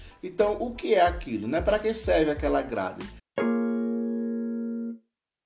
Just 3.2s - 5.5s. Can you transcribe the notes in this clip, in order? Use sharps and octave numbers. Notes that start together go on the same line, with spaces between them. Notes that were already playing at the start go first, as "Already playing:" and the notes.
A#3 F4 G#4 A#4 C#5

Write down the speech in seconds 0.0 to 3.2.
Então o que é aquilo? Né? Para que serve aquela grade?